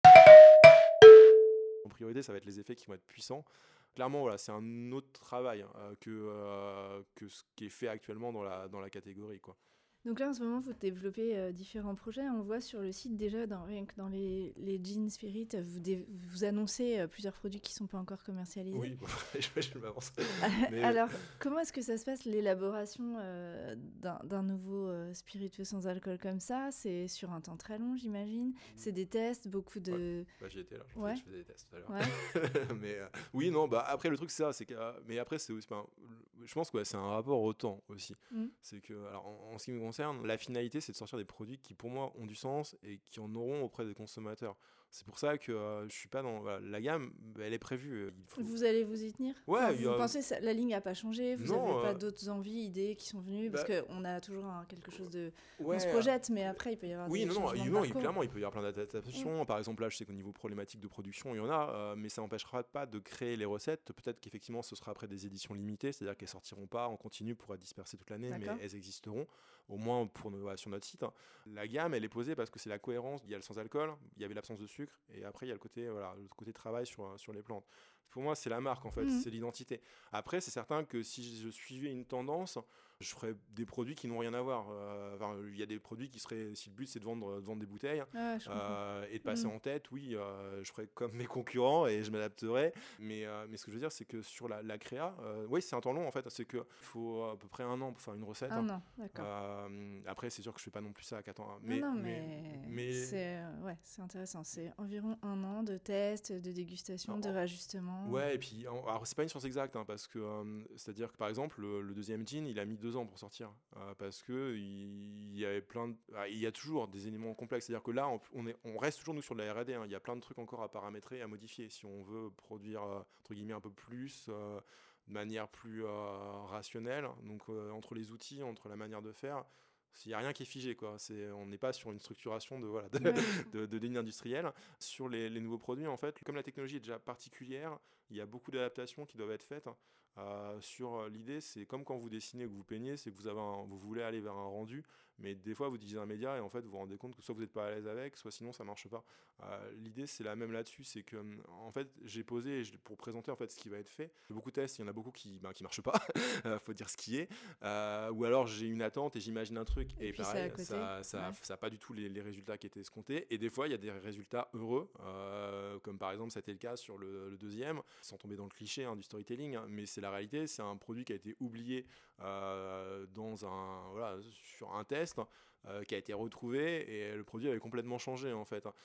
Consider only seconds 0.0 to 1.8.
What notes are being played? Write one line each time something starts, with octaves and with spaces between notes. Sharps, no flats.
F#5
E5
D#5
E5
A4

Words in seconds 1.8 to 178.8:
en priorité, ça va être les effets qui vont être puissants. Clairement, voilà, c'est un autre travail euh, que, que ce qui est fait actuellement dans la, dans la catégorie. Quoi. Donc là, en ce moment, vous développez euh, différents projets. On voit sur le site déjà, dans, rien que dans les, les Jeans Spirit, vous, dé- vous annoncez euh, plusieurs produits qui ne sont pas encore commercialisés. Oui, je, je m'avance. Mais- Alors, comment est-ce que ça se passe l'élaboration euh, d'un nouveau euh, spiritueux sans alcool comme ça? C'est sur un temps très long, j'imagine. C'est des tests, beaucoup de. Bah, j'y étais là, je, Ouais. faisais, je faisais des tests tout à l'heure. Ouais. mais euh, oui, non, bah après le truc c'est ça, c'est que euh, mais après c'est je pense que ouais, c'est un rapport au temps aussi. Mm. C'est que alors en, en ce qui me la finalité c'est de sortir des produits qui pour moi ont du sens et qui en auront auprès des consommateurs. C'est pour ça que euh, je suis pas dans voilà, la gamme, bah, elle est prévue. euh, Il faut... Vous allez vous y tenir? Ouais, Enfin, Vous a- pensez que la ligne n'a pas changé? Vous n'avez pas euh, d'autres envies, idées qui sont venues? Parce bah- qu'on a toujours quelque chose de. Ouais, on se projette, mais après, il peut y avoir Oui, des non, non, il- de non, il- parcours. clairement, il peut y avoir plein d'adaptations. Par exemple, là, je sais qu'au niveau problématique de production, il y en a, euh, mais ça n'empêchera pas de créer les recettes. Peut-être qu'effectivement, ce sera après des éditions limitées, c'est-à-dire qu'elles sortiront pas en continu pour être dispersées toute l'année, mais elles existeront, au moins pour nos- sur notre site. hein. La gamme, elle est posée parce que c'est la cohérence. Il y a le sans-alcool, il y avait l'absence de sucre, et après, il y a le côté, voilà, le côté travail sur, euh, sur les plantes. Pour moi, c'est la marque, en fait, Mhm. c'est l'identité. Après, c'est certain que si je suivais une tendance, je ferais des produits qui n'ont rien à voir. Euh, enfin, il y a des produits qui seraient, si le but c'est de vendre, de vendre des bouteilles Ah, euh, et de passer Mhm. en tête, oui, euh, je ferais comme mes concurrents et je m'adapterai. Mais, mais ce que je veux dire, c'est que sur la, la créa, oui, c'est un temps long en fait. C'est qu'il faut à peu près un an pour faire une recette. Un an, d'accord. Après, c'est sûr que je fais pas non plus ça à 4 ans. hein. Mais, non, non, mais, mais, mais- c'est ouais, intéressant. C'est environ un an de tests, de dégustation, de En- réajustement. Ouais, et puis, alors c'est pas une science exacte, hein, parce que euh, c'est-à-dire que par exemple, le, deuxième jean, il a mis deux ans pour sortir, euh, parce que il, y avait plein ah, il y a toujours des éléments complexes. C'est-à-dire que là, on, est, on reste toujours nous sur de la R&D. hein. Il y a plein de trucs encore à paramétrer, à modifier, si on veut produire euh, entre guillemets un peu plus. de manière plus rationnelle, donc entre les outils, entre la manière de faire, il n'y a rien qui est figé, quoi. C'est, on n'est pas sur une structuration de, voilà, de, Ouais. de, industrielles. Sur les, les nouveaux produits, en fait, comme la technologie est déjà particulière, il y a beaucoup d'adaptations qui doivent être faites. Euh, sur euh, l'idée, c'est comme quand vous dessinez ou que vous peignez, c'est que vous, avez un- vous voulez aller vers un rendu, mais des fois vous utilisez un média et en fait vous vous rendez compte que soit vous n'êtes pas à l'aise avec, soit sinon ça marche pas. Euh, l'idée c'est la même là-dessus, c'est que hum, en fait j'ai posé pour présenter en fait ce qui va être fait. Beaucoup de tests, il y en a beaucoup qui ben, qui marchent pas, faut dire ce qui est. Euh, ou alors j'ai une attente et j'imagine un truc et, pareil, côté, ça ça ouais. ça a pas du tout les, les résultats qui étaient escomptés. Et des fois, il y a des résultats heureux, comme par exemple, c'était le cas sur le, le deuxième, sans tomber dans le cliché hein, du storytelling, hein, mais c'est la réalité. C'est un produit qui a été oublié euh, dans un, voilà, sur un test. euh, qui a été retrouvé et le produit avait complètement changé en fait.